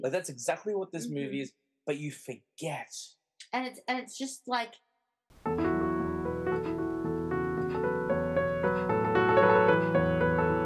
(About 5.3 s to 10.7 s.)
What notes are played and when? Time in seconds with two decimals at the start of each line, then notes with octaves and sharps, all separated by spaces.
5.46 E2 A4
5.58 E4
5.64 F#4
5.73 F#3
5.81 F#4
6.00 E2
6.25 B2 B4
6.47 F#4
6.51 E2 A4
6.66 E4
6.78 E3 F#4
7.04 E2 A4
7.30 C#3 F#4
7.57 E2 F#4
7.75 A4
7.83 F#3 B4
8.10 E2 C#5
8.36 B2 C#5
8.63 F#3 B4
8.89 A2 A4
9.05 A4
9.15 A2 F#4
9.29 A4
9.37 C#5
9.42 F#3 B4
9.49 A4
9.55 B4
9.68 E3 B4
9.94 E2 C#5
10.21 E2 B4
10.38 A4
10.48 E3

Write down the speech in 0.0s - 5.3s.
Like that's exactly what this Mhm. movie is. But you forget. and it's and it's just like